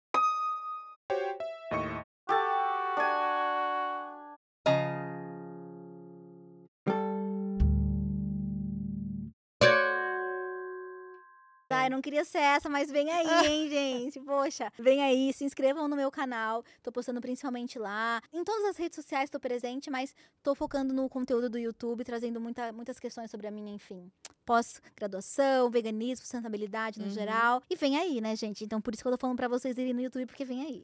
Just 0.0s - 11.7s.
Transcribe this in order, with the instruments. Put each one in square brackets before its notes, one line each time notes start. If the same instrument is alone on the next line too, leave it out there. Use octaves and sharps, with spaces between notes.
[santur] D#6
[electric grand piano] F#4 G4 C5 C#5 G5
E5
D#2 A2 D#5 E5 C#6 C#7
[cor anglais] F#4 [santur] G4 A4 A5
[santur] D4 G#5
[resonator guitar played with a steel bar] C#3 F3 D#5 A#5
[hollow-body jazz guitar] G3 A4
[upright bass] D2 A2
[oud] F#4 C#5 D5 [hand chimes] C6 G6 G#6